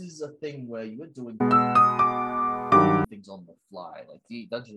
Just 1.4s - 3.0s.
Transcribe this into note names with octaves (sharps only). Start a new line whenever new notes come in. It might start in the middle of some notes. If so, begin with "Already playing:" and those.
Already playing: B2 G#3 B3
E6
D#6
D6
G2 D#3 F#3 D6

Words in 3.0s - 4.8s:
things on the fly. Like the Dungeons